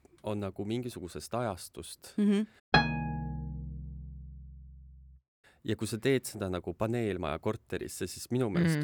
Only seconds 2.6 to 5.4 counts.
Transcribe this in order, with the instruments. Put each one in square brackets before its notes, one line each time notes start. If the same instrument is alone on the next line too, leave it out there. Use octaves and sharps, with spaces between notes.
[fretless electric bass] C2 D#3 A#3 [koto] G#5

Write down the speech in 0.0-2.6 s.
on nagu mingisugusest ajastust Mhm.